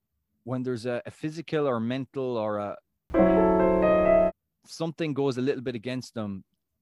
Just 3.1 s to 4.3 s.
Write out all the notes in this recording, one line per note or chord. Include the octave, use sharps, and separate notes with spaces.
F#3 C#4 E4 C5
A4
C5
D#5
E5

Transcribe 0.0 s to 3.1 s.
when there's a, a physical or mental or a